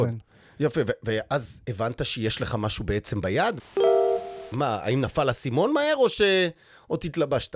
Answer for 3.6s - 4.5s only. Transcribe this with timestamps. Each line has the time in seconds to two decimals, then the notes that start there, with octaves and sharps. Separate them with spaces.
3.77 G4
3.80 A#4
3.84 E5
3.87 F5